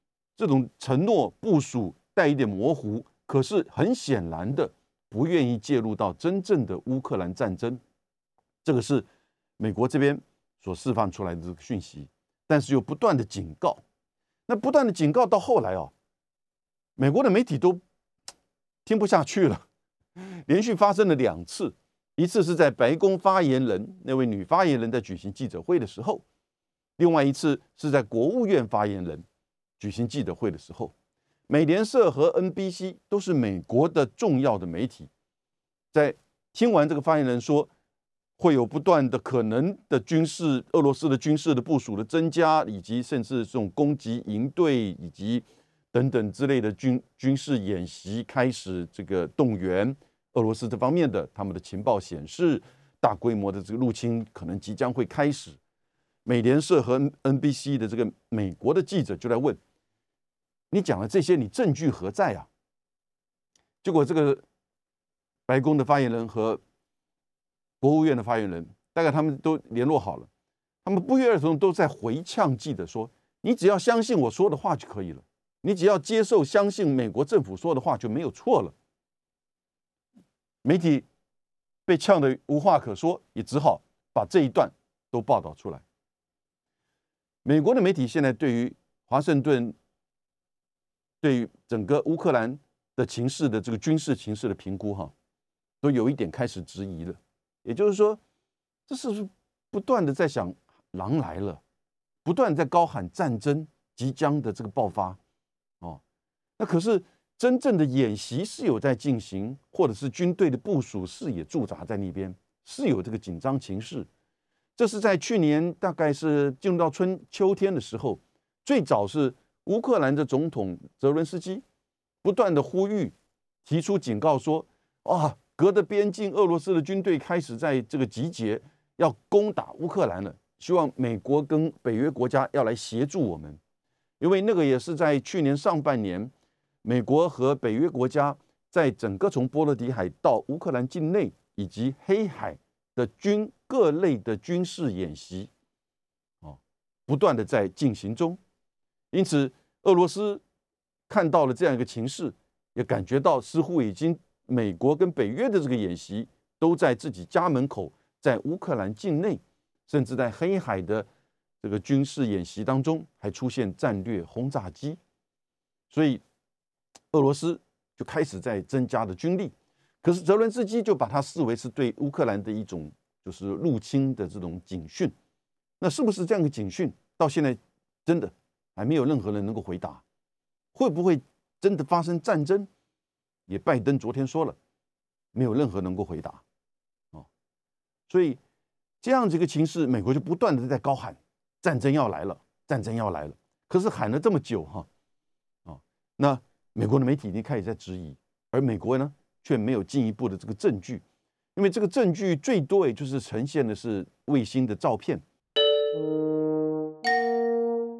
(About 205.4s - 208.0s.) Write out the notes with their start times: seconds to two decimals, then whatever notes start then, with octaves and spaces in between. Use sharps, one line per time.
205.56 A4 D5
205.95 D#3
207.04 A#3 F#5 A#6